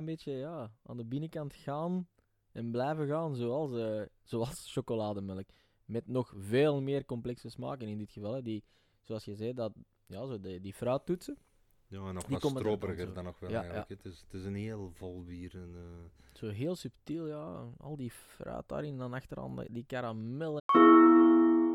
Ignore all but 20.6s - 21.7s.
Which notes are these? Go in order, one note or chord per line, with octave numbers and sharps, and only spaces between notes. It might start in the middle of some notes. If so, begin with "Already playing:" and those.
C#6
B3 E4 G#4 E6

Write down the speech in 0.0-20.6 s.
beetje ja, aan de binnenkant gaan en blijven gaan zoals, eh, zoals chocolademelk. Met nog veel meer complexe smaken in dit geval. Hè. Die, zoals je zei, dat, ja, zo die, die fruittoetsen. ja, nog Die wat er stroperiger dan nog wel Ja, eigenlijk. Het, is, het is een heel vol bier. En, eh, Zo heel subtiel, ja. Al die fruit daarin, dan achteraan die- karamel